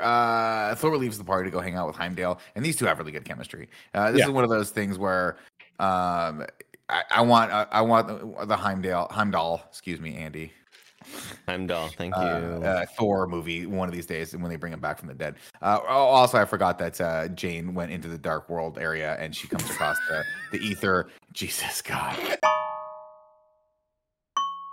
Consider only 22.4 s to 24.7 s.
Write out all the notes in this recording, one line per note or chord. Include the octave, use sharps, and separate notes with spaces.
D#5 G#5 A5 B5 C#6 D#6
C#6